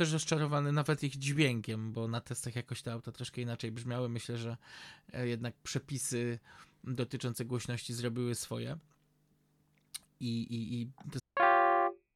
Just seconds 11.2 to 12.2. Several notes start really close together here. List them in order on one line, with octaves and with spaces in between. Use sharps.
C#5 F4 G4